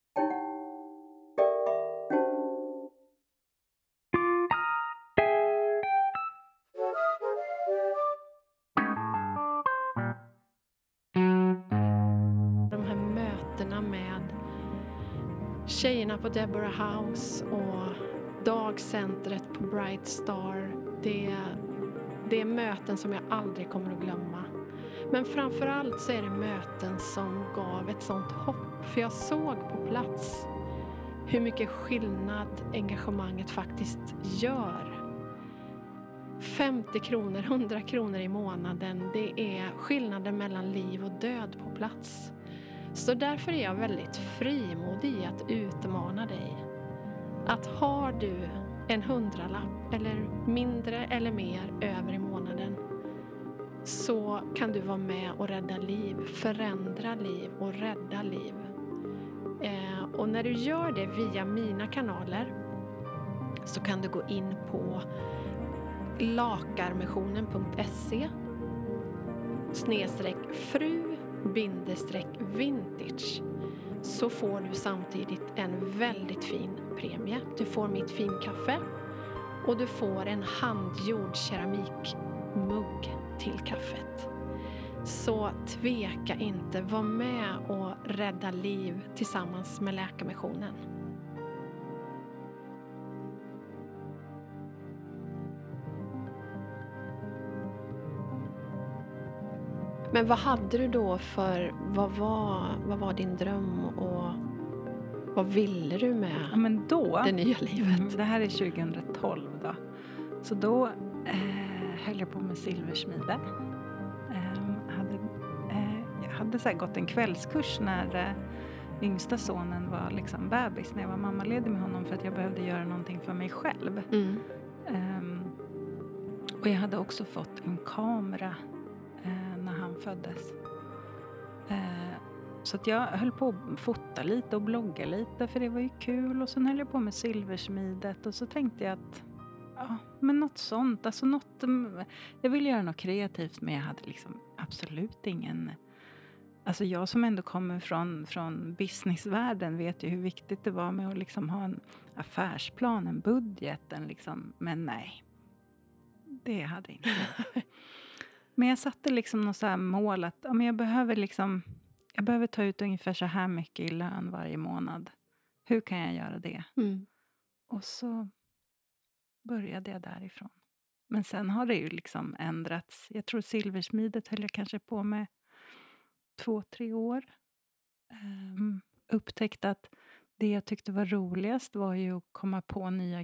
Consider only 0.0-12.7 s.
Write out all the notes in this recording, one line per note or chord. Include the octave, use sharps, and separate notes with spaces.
D#4 E4 G4 C#5 G5 A5
F#5
G4 A4 A#4 D5 E5 G5
E5 B5 D6
C#4 D4 F#4 G4 C5 A5
F4 D6
A#5 D#6 F6
G#4 E5 G5 G#5
G5
E6
F#4 A4 C#5
E5 D#6 F6
G#4 A#4 C5
D5 F5
G4 D5
D5 D6
G#3 A3 B3 C#4 D#4 G4
A2 G#4 A5
G2 G#4 A5
D4
C5
A#2 G3
F#3
G#2